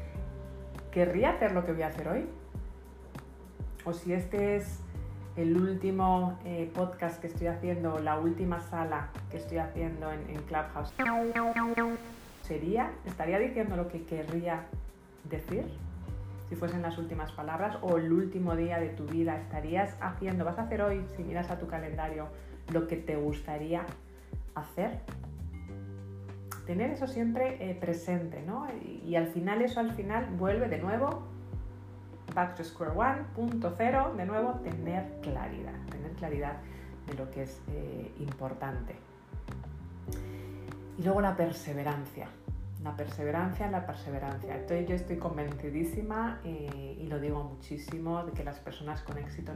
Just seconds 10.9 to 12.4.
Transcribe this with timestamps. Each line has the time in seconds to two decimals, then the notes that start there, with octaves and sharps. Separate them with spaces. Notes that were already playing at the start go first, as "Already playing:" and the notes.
10.99 C4
11.05 A#3
11.35 A#3
11.56 A#3
11.77 A#3